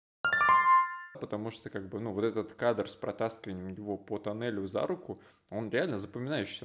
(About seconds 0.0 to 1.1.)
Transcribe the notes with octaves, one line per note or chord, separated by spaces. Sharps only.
F6
A6
D6
C6